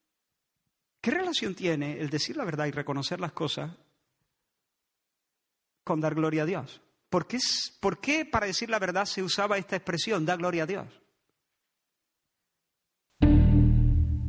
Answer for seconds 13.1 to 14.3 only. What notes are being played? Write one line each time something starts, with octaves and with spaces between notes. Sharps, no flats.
D#1 D4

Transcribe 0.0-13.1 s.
¿qué relación tiene el decir la verdad y reconocer las cosas con dar gloria a Dios? ¿Por qué, ¿Por qué, para decir la verdad se usaba esta expresión, da gloria a Dios?